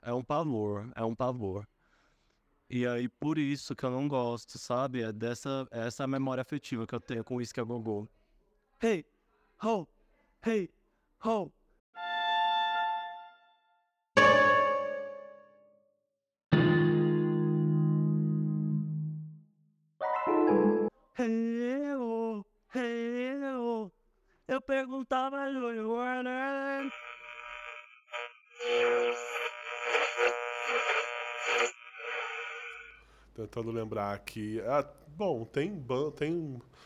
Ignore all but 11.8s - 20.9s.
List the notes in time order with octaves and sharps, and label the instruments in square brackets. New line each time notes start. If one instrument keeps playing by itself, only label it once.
[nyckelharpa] F5 A5
[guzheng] C#5 D5
[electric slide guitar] D#3 G#3 F4 G#4
[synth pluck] C#5 D#5 F#5 A#5 B5
A5 B5 C6 E6
D#4 F4 G#4 A4
G3 G#3 G#4 A4 B4 G#5
G#3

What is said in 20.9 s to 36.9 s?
hey, oh, hey, oh. Eu perguntava Juliana. Tentando lembrar aqui. Ah, bom, tem, tem